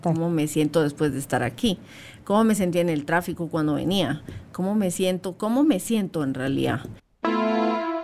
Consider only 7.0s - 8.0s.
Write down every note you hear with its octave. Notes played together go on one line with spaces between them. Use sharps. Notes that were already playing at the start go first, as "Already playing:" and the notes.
A3 B3 E4 F4